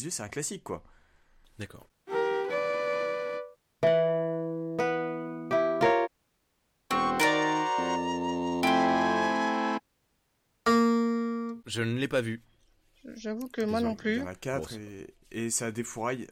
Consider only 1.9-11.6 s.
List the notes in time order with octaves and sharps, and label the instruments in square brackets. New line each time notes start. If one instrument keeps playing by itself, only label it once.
[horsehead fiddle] G4 A#4
B4 D5
[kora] E3 F#5
B3 B4
E4 G4
F4 A#4 C#5
[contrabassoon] E1 [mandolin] C4 [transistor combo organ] F#4 C5 [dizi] C#6
[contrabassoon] D#3 [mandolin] A#4 B4 D5 [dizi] A#5
[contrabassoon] F2
[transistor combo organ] A3 C4 E4 [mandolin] G4 C5 [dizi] G#5
[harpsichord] A#3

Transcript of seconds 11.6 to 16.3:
Je ne l'ai pas vu. J'avoue que moi non plus. Il y en a quatre et, et, ça défouraille.